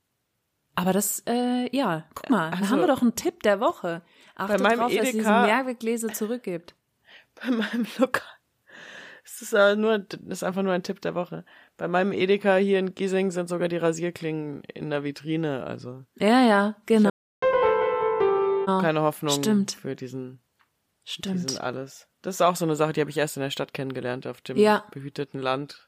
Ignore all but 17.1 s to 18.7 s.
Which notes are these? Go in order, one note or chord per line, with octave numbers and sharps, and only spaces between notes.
C5
B4
A4
B4
A4
G4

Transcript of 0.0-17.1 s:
Aber das, äh, ja, guck mal, da Also, haben wir doch einen Tipp der Woche. Achte meinem drauf, dass ihr diese Edeka- Mehrweggläser zurückgibt. Bei meinem Lokal. Es ist, äh, nur, das ist einfach nur ein Tipp der Woche. Bei meinem Edeka hier in Giesing sind sogar die Rasierklingen in der Vitrine. Also Ja, ja, ich genau.